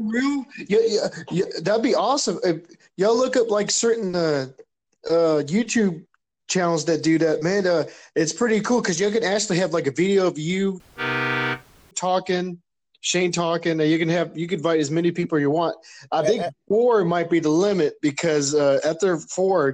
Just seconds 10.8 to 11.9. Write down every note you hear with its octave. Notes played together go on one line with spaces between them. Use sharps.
C3 B3 D#4 G4 A#4 B4